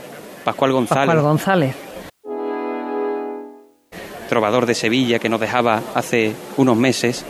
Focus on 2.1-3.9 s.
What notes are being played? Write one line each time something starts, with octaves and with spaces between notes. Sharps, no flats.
B2 B3 D4 E4 G#4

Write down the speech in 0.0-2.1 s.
Pascual González, Pascual González,